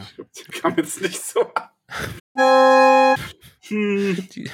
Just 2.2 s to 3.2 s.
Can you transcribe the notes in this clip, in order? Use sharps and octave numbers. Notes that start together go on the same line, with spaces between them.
C4 G#5